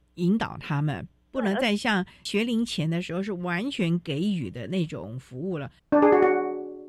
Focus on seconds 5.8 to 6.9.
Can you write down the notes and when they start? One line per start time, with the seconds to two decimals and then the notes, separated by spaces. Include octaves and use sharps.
5.92 D4
6.02 G#4
6.12 F#4
6.22 F#4